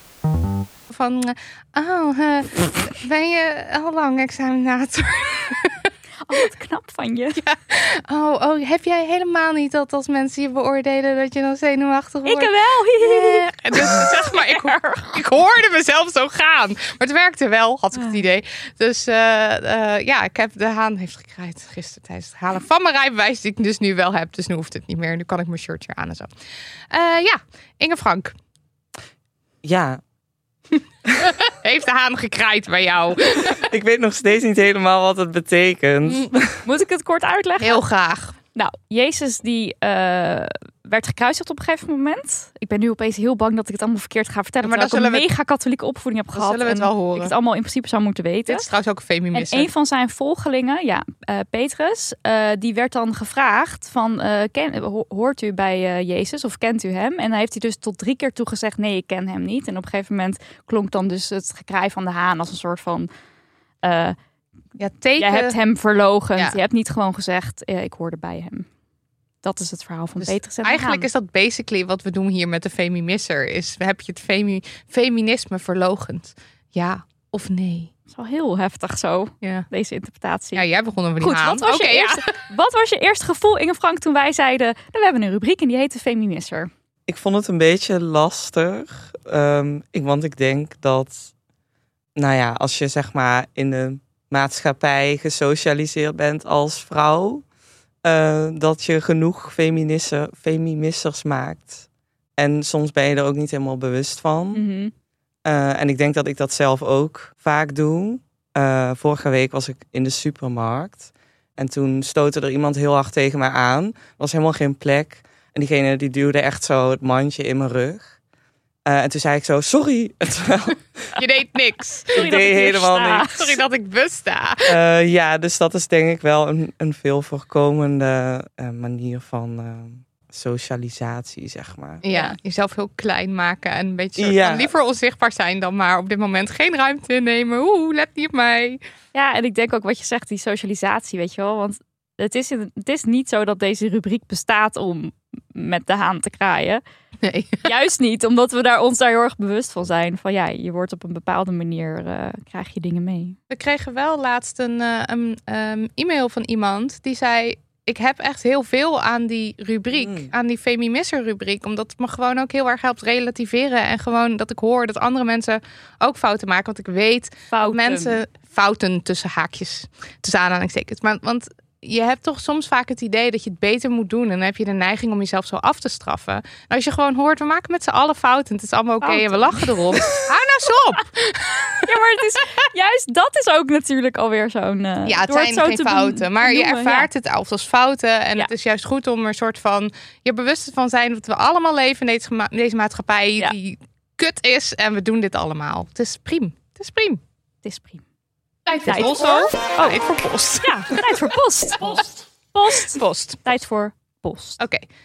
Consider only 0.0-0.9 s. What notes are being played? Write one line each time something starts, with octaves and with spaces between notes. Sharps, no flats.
D#3
E2
G2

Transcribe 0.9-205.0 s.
van... eh, Oh, eh, ben je al lang examinator? Oh, wat knap van je. Oh, oh, heb jij helemaal niet dat als mensen je beoordelen... dat je dan zenuwachtig wordt? Ik wel. En dus zeg maar, ik, ik hoorde mezelf zo gaan. Maar het werkte wel, had ik het idee. Dus eh, eh, ja, ik heb de haan heeft gekraaid gisteren tijdens het halen van mijn rijbewijs. Die ik dus nu wel heb. Dus nu hoeft het niet meer. Nu kan ik mijn shirt weer aan en zo. Eh, ja, Inge Frank. Ja, Heeft de haan gekraaid bij jou? ik weet nog steeds niet helemaal wat het betekent. Moet ik het kort uitleggen? Heel graag. Nou, Jezus die eh, werd gekruisigd op een gegeven moment. Ik ben nu opeens heel bang dat ik het allemaal verkeerd ga vertellen. Maar dat ik een we mega katholieke opvoeding heb gehad. zullen we het en wel horen. Ik het allemaal in principe zou moeten weten. Dit is trouwens ook een En feminist. een van zijn volgelingen, ja, eh, Petrus, eh, die werd dan gevraagd van, ken, hoort u bij Jezus of kent u hem? En dan heeft hij dus tot drie keer toe gezegd, nee, ik ken hem niet. En op een gegeven moment klonk dan dus het gekraai van de haan als een soort van, Ja, teken. jij hebt hem verlogend. Ja. Je hebt niet gewoon gezegd, eh, ik hoorde bij hem. Dat is het verhaal van Dus Petrus Eigenlijk is dat basically wat we doen hier met de femimisser. Is heb je het femi feminisme verlogend? Ja of nee? Het is wel heel heftig zo, Ja. deze interpretatie. Ja, jij begon over die Goed, haan. wat was, je ja. eerste, wat was je eerste gevoel, Inge Frank, toen wij zeiden... "Nou, we hebben een rubriek en die heet de Feminisser. Ik vond het een beetje lastig. ehm, ik, want ik denk dat, nou ja, als je zeg maar in de maatschappij gesocialiseerd bent als vrouw, eh, dat je genoeg feministers maakt. En soms ben je er ook niet helemaal bewust van. Mhm. Eh, en ik denk dat ik dat zelf ook vaak doe. Eh, vorige week was ik in de supermarkt. En toen stootte er iemand heel hard tegen mij aan. Er was helemaal geen plek. En diegene die duwde echt zo het mandje in mijn rug. Eh, en toen zei ik zo, sorry. Terwijl Je deed niks. Sorry ik dat deed ik hier helemaal sta. niks. Sorry dat ik besta. Eh, ja, dus dat is denk ik wel een, een veel voorkomende eh, manier van eh, socialisatie, zeg maar. Ja, jezelf heel klein maken en een beetje Ja. van liever onzichtbaar zijn dan maar op dit moment geen ruimte innemen. Oeh, let niet op mij. Ja, en ik denk ook wat je zegt, die socialisatie, weet je wel. Want het is, het is niet zo dat deze rubriek bestaat om met de haan te kraaien. Nee. Juist niet, omdat we daar ons daar heel erg bewust van zijn. Van ja, je wordt op een bepaalde manier, eh, krijg je dingen mee. We kregen wel laatst een, eh, een ehm, e-mail van iemand die zei... Ik heb echt heel veel aan die rubriek, Mm. aan die feminisser rubriek. Omdat het me gewoon ook heel erg helpt relativeren. En gewoon dat ik hoor dat andere mensen ook fouten maken. Want ik weet Fouten. mensen fouten tussen haakjes, tussen aanhalingstekens. Maar want je hebt toch soms vaak het idee dat je het beter moet doen. En dan heb je de neiging om jezelf zo af te straffen. En als je gewoon hoort, we maken met z'n allen fouten. Het is allemaal oké en we lachen erom. Hou nou eens op. Ja, maar het is juist dat is ook natuurlijk alweer zo'n. eh, Ja, het zijn geen doen- fouten. Maar je ervaart het als, fouten. En Ja. het is juist goed om er een soort van je bewust van zijn dat we allemaal leven in deze, maatschappij Ja. die kut is. En we doen dit allemaal. Het is prima. Het is prima. Het is prima. Tijd Tijd voor post. voor- hoor. Tijd voor post. Ja, tijd voor post. Post. Post. Post. Tijd voor post. Oké,